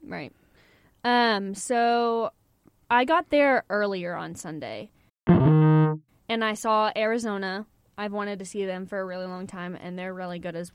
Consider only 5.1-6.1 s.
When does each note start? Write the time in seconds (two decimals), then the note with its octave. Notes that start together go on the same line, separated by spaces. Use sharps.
5.29 F3
5.34 A2
5.40 C3
5.45 D#3